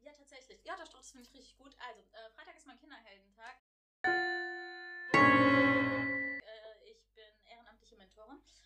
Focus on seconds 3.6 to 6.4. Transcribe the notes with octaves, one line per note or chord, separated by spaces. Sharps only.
F4 F#5 A6
B1 G2 A#2 C#4 C5 C#5 B6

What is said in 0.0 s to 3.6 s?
Ja, tatsächlich. Ja, das, das finde ich richtig gut. Also, äh, Freitag ist mein Kinderheldentag.